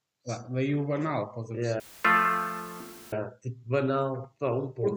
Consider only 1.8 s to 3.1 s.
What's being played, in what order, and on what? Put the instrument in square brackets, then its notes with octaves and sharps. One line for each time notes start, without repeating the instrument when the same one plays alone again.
[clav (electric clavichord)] F3 A3 F4